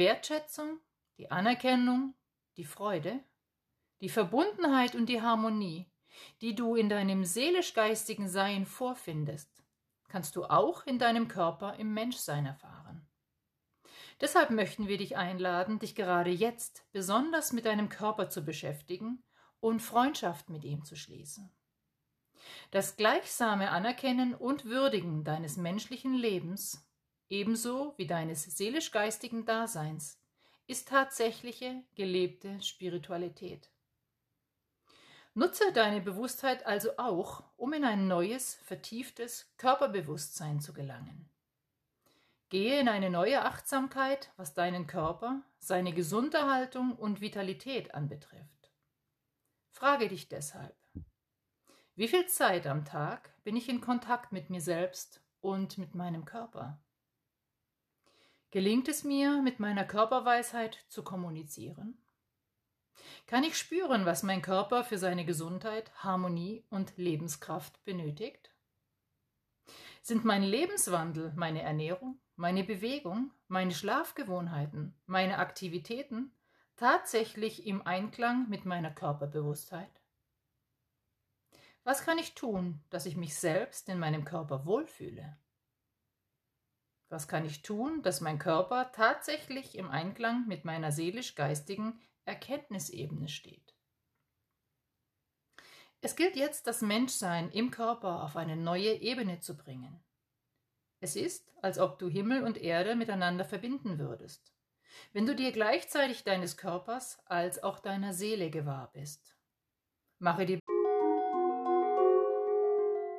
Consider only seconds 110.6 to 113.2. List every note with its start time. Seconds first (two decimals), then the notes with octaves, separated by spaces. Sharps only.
110.68 F4 G#4
110.85 F#5
111.01 D#4 F4
111.18 F#5
111.33 C4 F4
111.49 A#4
111.66 F4 F#5
111.82 G#4
111.97 F#4 C5
112.14 G#4
112.30 F#5
112.47 G#4
112.63 F5
112.78 F#4
112.95 F5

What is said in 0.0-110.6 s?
Wertschätzung, die Anerkennung, die Freude, die Verbundenheit und die Harmonie, die du in deinem seelisch-geistigen Sein vorfindest, kannst du auch in deinem Körper im Menschsein erfahren. Deshalb möchten wir dich einladen, dich gerade jetzt besonders mit deinem Körper zu beschäftigen und Freundschaft mit ihm zu schließen. Das gleichsame Anerkennen und Würdigen deines menschlichen Lebens, ebenso wie deines seelisch-geistigen Daseins, ist tatsächliche gelebte Spiritualität. Nutze deine Bewusstheit also auch, um in ein neues, vertieftes Körperbewusstsein zu gelangen. Gehe in eine neue Achtsamkeit, was deinen Körper, seine Gesunderhaltung und Vitalität anbetrifft. Frage dich deshalb, wie viel Zeit am Tag bin ich in Kontakt mit mir selbst und mit meinem Körper? Gelingt es mir, mit meiner Körperweisheit zu kommunizieren? Kann ich spüren, was mein Körper für seine Gesundheit, Harmonie und Lebenskraft benötigt? Sind mein Lebenswandel, meine Ernährung, meine Bewegung, meine Schlafgewohnheiten, meine Aktivitäten tatsächlich im Einklang mit meiner Körperbewusstheit? Was kann ich tun, dass ich mich selbst in meinem Körper wohlfühle? Was kann ich tun, dass mein Körper tatsächlich im Einklang mit meiner seelisch-geistigen Erkenntnisebene steht. Es gilt jetzt, das Menschsein im Körper auf eine neue Ebene zu bringen. Es ist, als ob du Himmel und Erde miteinander verbinden würdest, wenn du dir gleichzeitig deines Körpers als auch deiner Seele gewahr bist. Mache dir